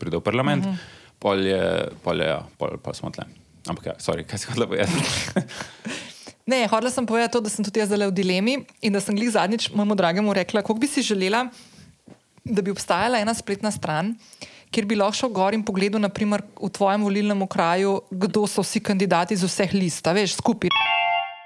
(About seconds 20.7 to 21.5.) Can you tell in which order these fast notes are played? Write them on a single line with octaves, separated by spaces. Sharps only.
C#6 A5 G5 F5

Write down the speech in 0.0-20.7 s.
pride v parlament, mm -hmm. pol je, pol je, ja, pol pa smo tle. Ampak ja, sorry, kaj si hodila povedati? ne, hodila sem povedati to, da sem tudi jaz zdaj v dilemi in da sem glih zadnjič mojemu dragemu rekla, koliko bi si želela, da bi obstajala ena spletna stran kjer bi lahko šel gor in pogledal, naprimer, v tvojem volilnem okraju, kdo so vsi kandidati iz vseh list, veš, skupaj.